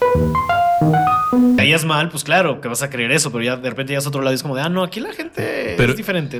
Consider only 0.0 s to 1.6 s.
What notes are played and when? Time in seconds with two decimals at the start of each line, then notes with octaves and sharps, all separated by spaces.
0.02 B4
0.15 D#2
0.35 C6
0.49 F5
0.81 D#3
0.94 F#5
1.07 D#6
1.33 B3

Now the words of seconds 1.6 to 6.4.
caías mal, pues claro que vas a creer eso, pero ya de repente llegas a otro lado y es como de, ah, no, aquí la gente Pero es diferente.